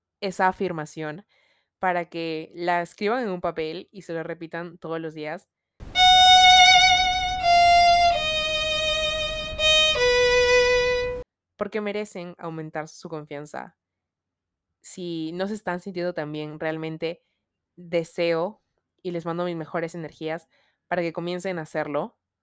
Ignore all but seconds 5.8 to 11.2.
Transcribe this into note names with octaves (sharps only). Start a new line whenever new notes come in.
F#5
F5
D#5
D#5
B4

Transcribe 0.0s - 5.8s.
esa afirmación para que la escriban en un papel y se lo repitan todos los días,